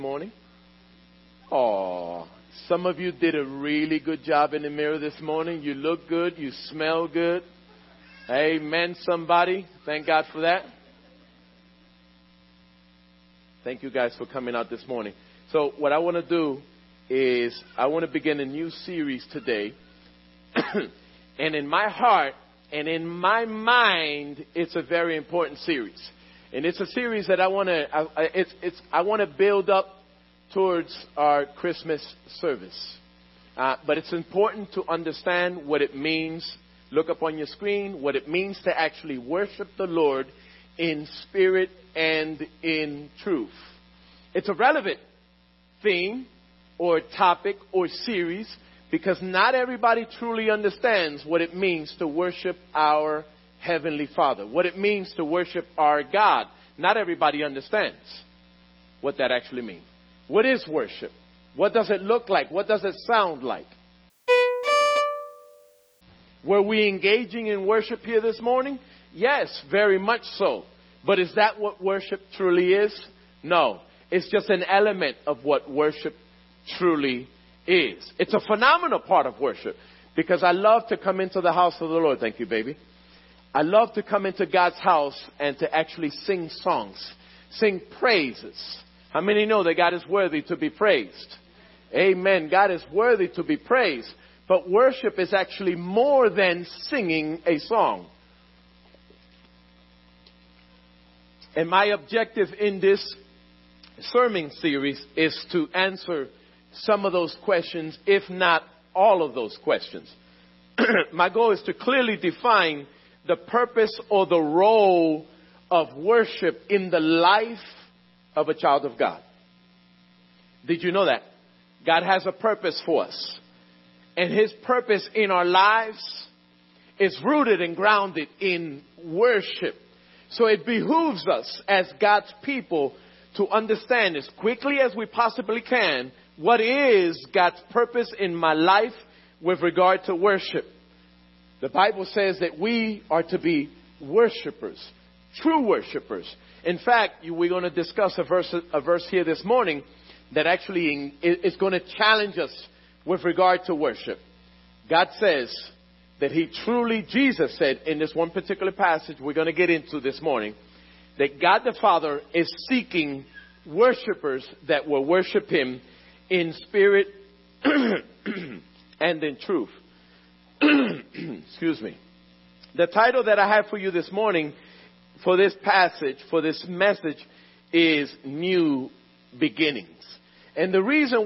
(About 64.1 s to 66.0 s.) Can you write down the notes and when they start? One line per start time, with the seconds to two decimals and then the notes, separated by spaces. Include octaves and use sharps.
64.28 B4
64.65 D5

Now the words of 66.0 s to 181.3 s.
Were we engaging in worship here this morning? Yes, very much so. But is that what worship truly is? No. It's just an element of what worship truly is. It's a phenomenal part of worship because I love to come into the house of the Lord. Thank you, baby. I love to come into God's house and to actually sing songs, sing praises. How many know that God is worthy to be praised? Amen. God is worthy to be praised. But worship is actually more than singing a song. And my objective in this sermon series is to answer some of those questions, if not all of those questions. my goal is to clearly define the purpose or the role of worship in the life of a child of God. Did you know that? God has a purpose for us. And His purpose in our lives is rooted and grounded in worship. So it behooves us as God's people to understand as quickly as we possibly can what is God's purpose in my life with regard to worship. The Bible says that we are to be worshipers, true worshipers. In fact, we're going to discuss a verse, a verse here this morning that actually is going to challenge us with regard to worship. God says that He truly, Jesus said in this one particular passage we're going to get into this morning, that God the Father is seeking worshipers that will worship Him in spirit and in truth. Excuse me. The title that I have for you this morning for this passage, for this message, is New Beginnings. And the reason